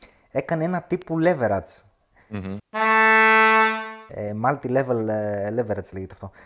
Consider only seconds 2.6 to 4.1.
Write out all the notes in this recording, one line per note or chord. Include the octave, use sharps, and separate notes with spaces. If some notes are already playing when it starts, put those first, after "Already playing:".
A3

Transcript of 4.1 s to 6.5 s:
Ε, multi-level ε, leverage λέγεται αυτό.